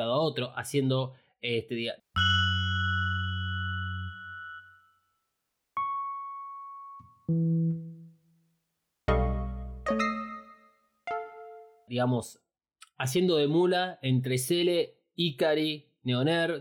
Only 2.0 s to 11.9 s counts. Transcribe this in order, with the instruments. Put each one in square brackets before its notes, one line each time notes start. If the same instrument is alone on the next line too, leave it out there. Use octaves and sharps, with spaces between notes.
[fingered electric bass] F#2 [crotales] E6 F#6 F#7
[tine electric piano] C#6
E3
[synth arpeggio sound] B1 G3 A4 D#5 F5 C#6
A3 C#5 D#5
D#6 E6 A#6 C7
A4 F5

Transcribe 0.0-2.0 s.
lado a otro, haciendo, este, diga-